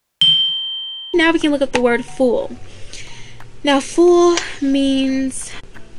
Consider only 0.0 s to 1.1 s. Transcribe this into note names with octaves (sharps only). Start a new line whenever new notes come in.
G7